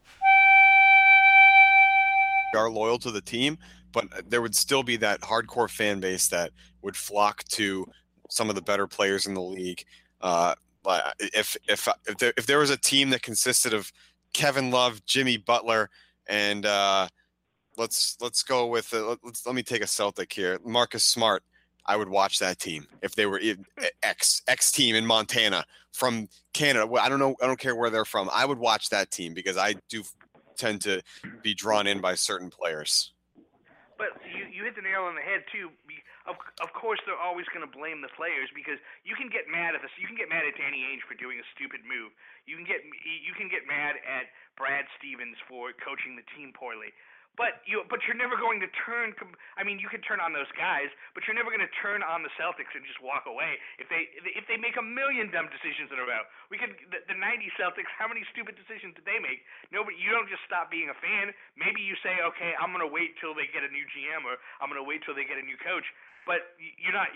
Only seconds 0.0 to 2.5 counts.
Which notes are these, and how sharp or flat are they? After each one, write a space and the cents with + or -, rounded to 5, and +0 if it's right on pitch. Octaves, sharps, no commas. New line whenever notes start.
G5 -15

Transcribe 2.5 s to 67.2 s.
are loyal to the team, but there would still be that hardcore fan base that would flock to some of the better players in the league. Uh, if if if there, if there was a team that consisted of Kevin Love, Jimmy Butler, and uh, let's let's go with uh, let's let me take a Celtic here, Marcus Smart. I would watch that team if they were in X X team in Montana from Canada. I don't know. I don't care where they're from. I would watch that team because I do tend to be drawn in by certain players. But you, you hit the nail on the head too. Of, of course, they're always going to blame the players because you can get mad at this. You can get mad at Danny Ainge for doing a stupid move. You can get you can get mad at Brad Stevens for coaching the team poorly. But you, but you're never going to turn. I mean, you can turn on those guys, but you're never going to turn on the Celtics and just walk away if they if they make a million dumb decisions in a row. We could the, the '90 Celtics. How many stupid decisions did they make? Nobody. You don't just stop being a fan. Maybe you say, okay, I'm going to wait till they get a new GM, or I'm going to wait till they get a new coach. But you're not.